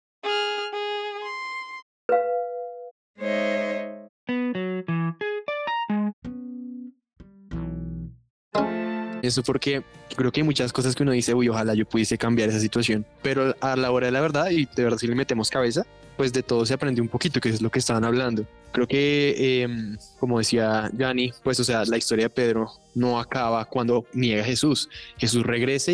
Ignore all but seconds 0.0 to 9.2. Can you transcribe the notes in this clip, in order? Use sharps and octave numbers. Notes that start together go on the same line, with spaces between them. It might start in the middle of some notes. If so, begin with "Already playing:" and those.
G#4 F6
G#4
C6
B4 F5
G#3 D#4 C5 C#5 D#5 E5
B3
F#3
E3
G#4
D5
A#5
G#3
B3 C#4
G3
B1 E3
F3 G#3 A3 C#4 A5